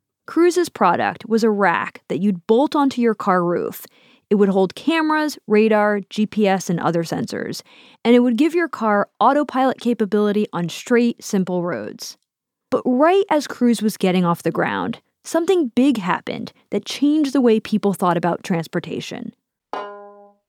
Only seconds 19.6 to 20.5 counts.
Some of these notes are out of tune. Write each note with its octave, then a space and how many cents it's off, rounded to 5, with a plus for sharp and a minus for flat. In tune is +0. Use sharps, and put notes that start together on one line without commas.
G#3 -35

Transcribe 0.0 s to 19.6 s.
Cruise's product was a rack that you'd bolt onto your car roof. It would hold cameras, radar, GPS, and other sensors, and it would give your car autopilot capability on straight, simple roads. But right as Cruise was getting off the ground, something big happened that changed the way people thought about transportation.